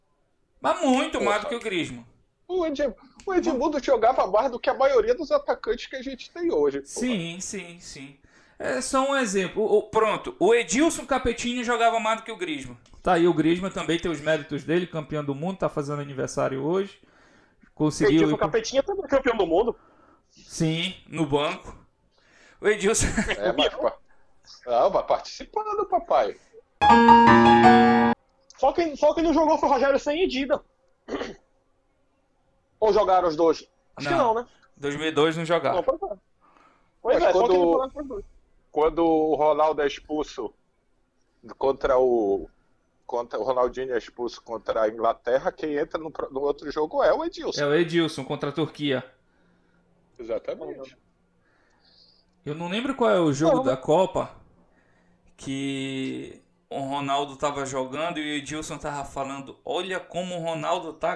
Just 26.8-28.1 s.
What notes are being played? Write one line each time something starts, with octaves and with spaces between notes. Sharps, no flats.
G#5
A#3 A#5
A#5
A#2 B5
G#5
A#3 F#5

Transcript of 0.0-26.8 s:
Mas muito mais do que o Griezmann. O, Ed, o Edmundo jogava mais do que a maioria dos atacantes que a gente tem hoje. Sim, sim, sim. É só um exemplo. O- pronto, o Edilson Capetinho jogava mais do que o Griezmann. Tá aí o Griezmann também tem os méritos dele, campeão do mundo, tá fazendo aniversário hoje. Conseguiu. Edilson ir pro- Capetinha também é campeão do mundo. Sim, no banco. O Edilson. É, mas, não, mas participando, papai.